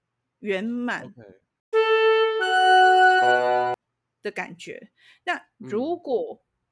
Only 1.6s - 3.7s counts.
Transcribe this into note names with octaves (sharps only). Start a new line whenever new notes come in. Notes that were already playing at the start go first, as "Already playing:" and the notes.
A4
F#4 F#6
B2